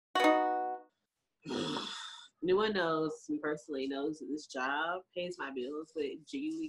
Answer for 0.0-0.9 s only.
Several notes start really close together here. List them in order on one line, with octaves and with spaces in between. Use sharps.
F#4 B3 D#4